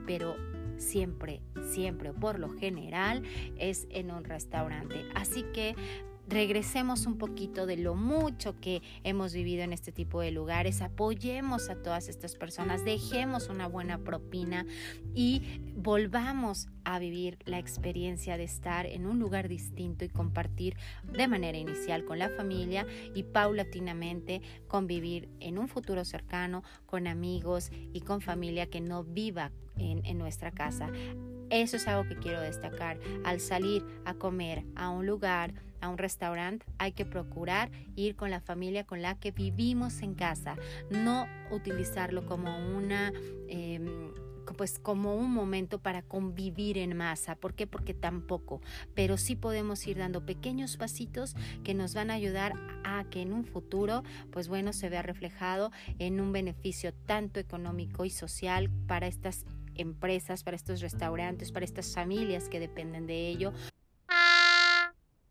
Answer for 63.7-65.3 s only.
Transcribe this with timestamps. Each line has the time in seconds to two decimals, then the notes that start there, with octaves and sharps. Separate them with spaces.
64.10 F4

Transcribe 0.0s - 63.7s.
pero siempre, siempre, por lo general, es en un restaurante. Así que regresemos un poquito de lo mucho que hemos vivido en este tipo de lugares, apoyemos a todas estas personas, dejemos una buena propina y volvamos a vivir la experiencia de estar en un lugar distinto y compartir de manera inicial con la familia y paulatinamente convivir en un futuro cercano con amigos y con familia que no viva en, en nuestra casa. Eso es algo que quiero destacar. Al salir a comer a un lugar, a un restaurante, hay que procurar ir con la familia con la que vivimos en casa, no utilizarlo como una... Em, pues como un momento para convivir en masa. ¿Por qué? Porque tampoco. Pero sí podemos ir dando pequeños pasitos que nos van a ayudar a que en un futuro, pues bueno, se vea reflejado en un beneficio tanto económico y social para estas empresas, para estos restaurantes, para estas familias que dependen de ello,